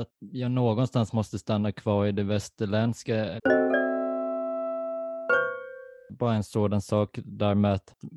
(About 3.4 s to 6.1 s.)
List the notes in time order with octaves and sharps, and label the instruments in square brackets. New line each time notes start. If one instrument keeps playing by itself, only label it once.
[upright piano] C4 F#4 [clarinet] A4 [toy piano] C5 D#5
[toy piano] A4 D5 [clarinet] E5
[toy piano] B4 C5 [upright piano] C#6 G6